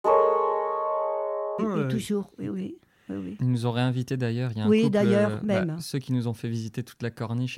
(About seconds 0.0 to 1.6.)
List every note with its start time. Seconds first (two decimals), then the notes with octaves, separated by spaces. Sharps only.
0.04 G#3 A4 A#4 C#5